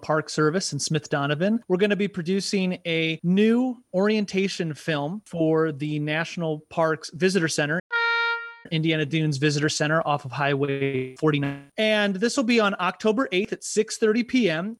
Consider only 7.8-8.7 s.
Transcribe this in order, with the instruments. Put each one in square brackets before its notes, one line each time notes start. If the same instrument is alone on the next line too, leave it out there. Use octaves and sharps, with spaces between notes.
[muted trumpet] A#4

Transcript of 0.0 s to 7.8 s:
Park Service and Smith Donovan. We're going to be producing a new orientation film for the National Parks Visitor Center,